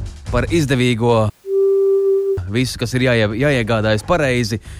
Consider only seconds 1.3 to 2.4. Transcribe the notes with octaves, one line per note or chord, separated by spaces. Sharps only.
G4